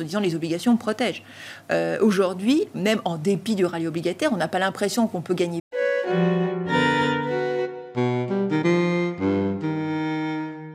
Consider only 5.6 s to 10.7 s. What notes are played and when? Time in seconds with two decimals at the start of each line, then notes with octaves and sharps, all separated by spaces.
5.74 B4 C#5
6.08 F3 G3 F#4
6.67 D3 B3 A#4 B4 A#5 A6
7.25 F#4 B4
7.96 B2
8.30 G3
8.51 D#3
8.64 F3
9.20 G2
9.62 D#3